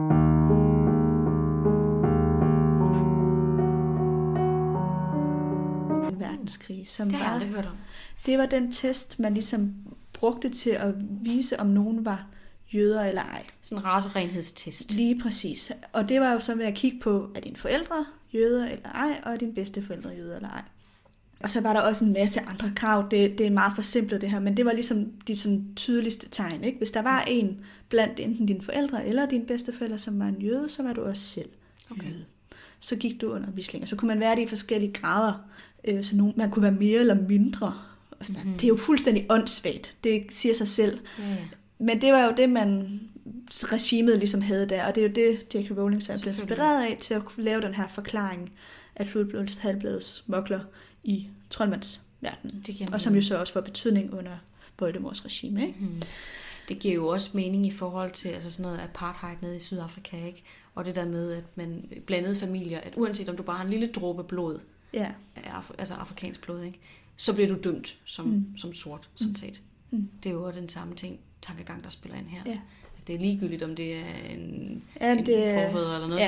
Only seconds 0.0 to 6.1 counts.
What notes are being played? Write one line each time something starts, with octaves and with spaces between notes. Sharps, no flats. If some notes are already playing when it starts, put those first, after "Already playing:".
Already playing: D#3
D#2
G#3
D#2
D#2
G#3
D#2
D#2
F#3
F#4
F#4
F#4
F#4
F#3
D4
F#3
D#4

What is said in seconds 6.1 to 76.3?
Uh. verdenskrig, som Det har jeg var aldrig hørt om. det var den test, man ligesom brugte til at vise, om nogen var jøder eller ej. Sådan en racerenhedstest. Lige præcis. Og det var jo så med at kigge på, er dine forældre jøder eller ej, og er dine bedsteforældre jøder eller ej. Og så var der også en masse andre krav. Det, det er meget forsimplet det her, men det var ligesom de sådan, tydeligste tegn. Ikke? Hvis der var en blandt enten dine forældre eller dine bedsteforældre, som var en jøde, så var du også selv Okay. jøde. Så gik du under vislinger. Så kunne man være det i forskellige grader. Øh, Så nogen, man kunne være mere eller mindre. Mhm. Det er jo fuldstændig åndssvagt. Det siger sig selv. Ja, ja. Men det var jo det, man regimet ligesom havde der, og det er jo det, J.K. Rowling så er blevet inspireret af til at kunne lave den her forklaring af fuldblods halvbladets mokler i troldmandsverdenen. Og som jo så også får betydning under Voldemorts regime, ikke? Mhm. Det giver jo også mening i forhold til altså sådan noget apartheid nede i Sydafrika, ikke? Og det der med, at man blandede familier, at uanset om du bare har en lille dråbe blod, Ja. af altså afrikansk blod, ikke? så bliver du dømt som, Mm. mm. som sort, sådan Mm. set. Mm. Det er jo den samme ting, tankegang, der spiller ind her. Ja. At det er ligegyldigt, om det er en, Ja, en det, forfædre eller noget ja.